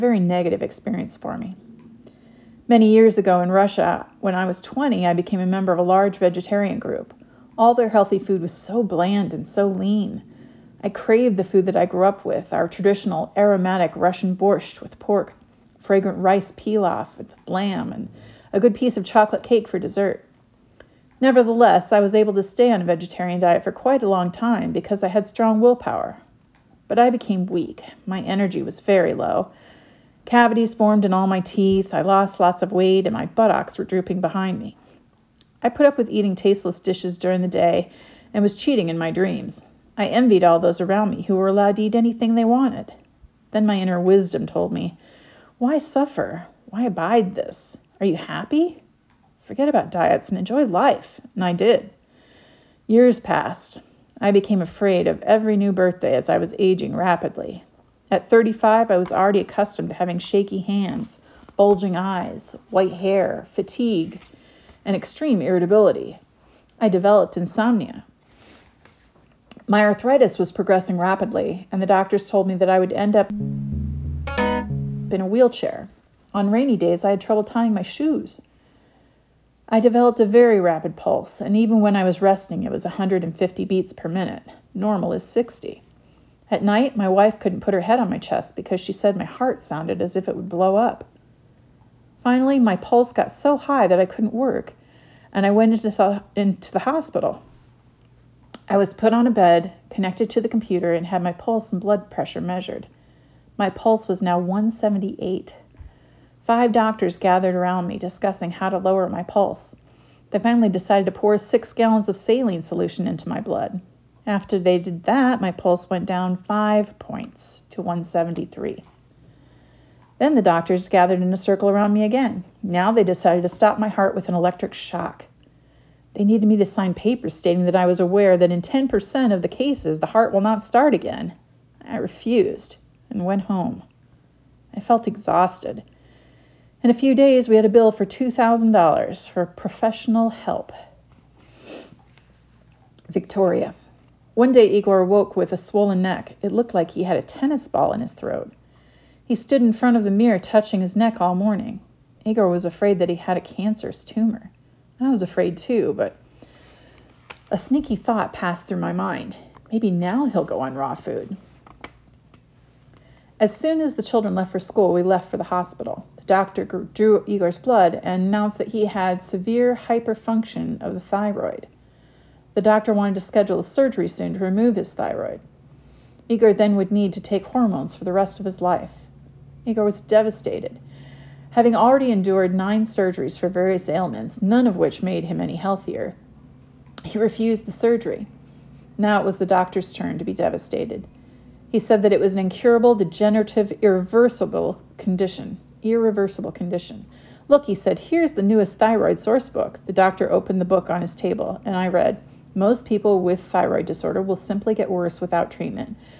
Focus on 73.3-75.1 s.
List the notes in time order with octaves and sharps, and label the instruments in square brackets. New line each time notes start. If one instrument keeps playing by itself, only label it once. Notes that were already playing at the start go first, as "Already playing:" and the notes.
Already playing: [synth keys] G#3
C#3
D#2
D#2
[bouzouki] C#4
[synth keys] G#3 [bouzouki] B3 D#4
[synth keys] C#3